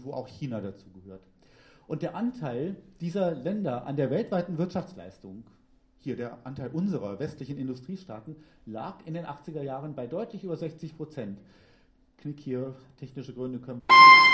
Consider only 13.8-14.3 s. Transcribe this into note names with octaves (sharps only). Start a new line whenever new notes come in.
C6